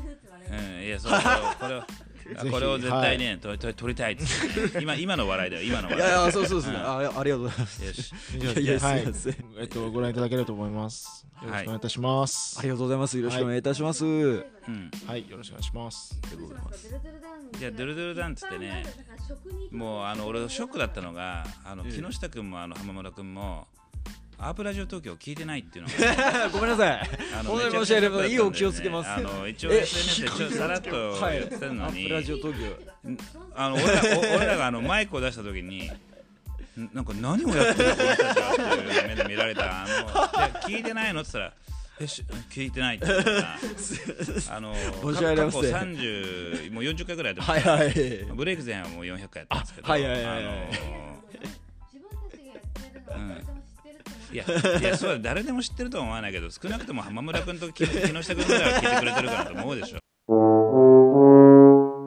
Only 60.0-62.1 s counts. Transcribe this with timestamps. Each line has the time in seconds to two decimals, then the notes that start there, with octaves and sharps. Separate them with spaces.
60.30 A2
60.71 C3
61.13 C#3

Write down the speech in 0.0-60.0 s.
うん、いやそうこれをこれをひこれを絶対ね、とと撮りたいっつって。ね今今の笑いだよ。今のい笑い。やいやそうそうですね、ん。あありがとうございます。よし。いやいやはいすいません。えっとご覧いただければと思います。よろしくお願いいたします。ありがとうございます。よろしくお願いいたします、うん。はい。よろしくお願いします。じゃあドゥルドゥルダンっつってねもうあの俺ショックだったのがあのええ木下君もあの浜村君もアープラジオ東京聞いてないっていうのが。ごめんなさい。あの本当に申し訳ありませんいいお気をつけます。あの一応え SNS でちょっとさらっとはい言ってたのに、アップラジオ東京。あの俺らお俺らがあのマイクを出した時にんなんか何をやってるのこの人たちはっていう目で見られた。あので聞いてないのって言ったらえし聞いてないって言ったらあの 申し訳ありません。過去30もう40回ぐらいやってます。はいはい。ブレイク前はもう400回やってますけど。あはいはいはい。はいあの自分たいやいやそうだ誰でも知ってるとは思わないけど少なくとも浜村君と木木下君ぐらいは聞いてくれてるかなと思うでしょ。